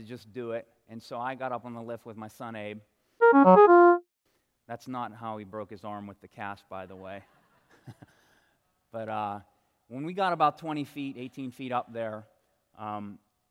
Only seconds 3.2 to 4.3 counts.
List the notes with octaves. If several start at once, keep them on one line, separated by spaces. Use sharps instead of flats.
A#4
C#4
F#3
G#4
F4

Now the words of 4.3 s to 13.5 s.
That's not how he broke his arm with the cast, by the way. but uh, when we got about 20 feet, 18 feet up there, um,